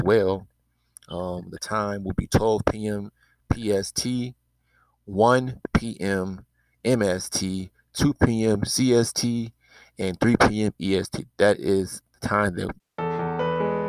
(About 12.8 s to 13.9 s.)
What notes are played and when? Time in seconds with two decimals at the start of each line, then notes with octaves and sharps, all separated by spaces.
12.98 E2 A4
13.19 E2
13.39 E2 B4
13.60 G#3